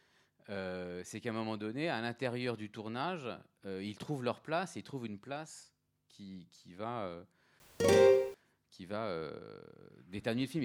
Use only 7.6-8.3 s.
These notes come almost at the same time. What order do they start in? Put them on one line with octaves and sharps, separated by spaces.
A#4 C#5 G4 C5